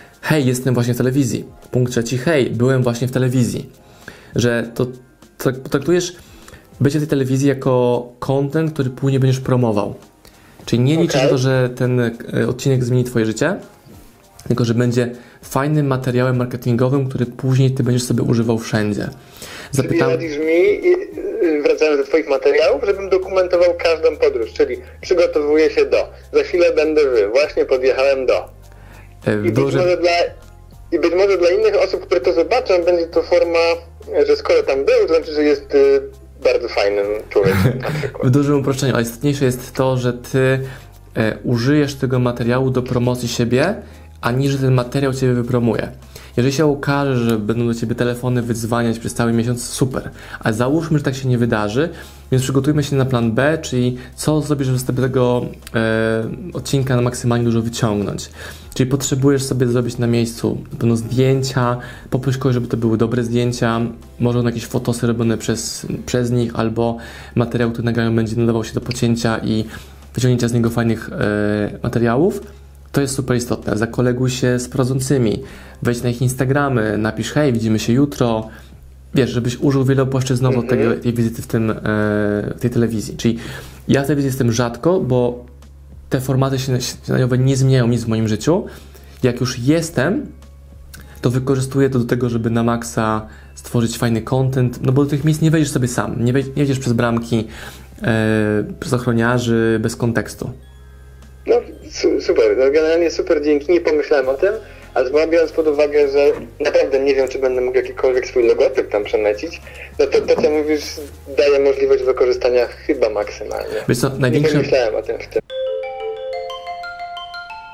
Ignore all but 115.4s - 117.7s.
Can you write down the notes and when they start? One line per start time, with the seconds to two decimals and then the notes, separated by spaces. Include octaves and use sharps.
115.50 C5
115.67 A4
115.83 G5
116.00 A4
116.17 C5
116.33 F5
116.50 C6
116.67 F5
116.83 F6
117.00 F5
117.17 C6
117.34 F6
117.50 A5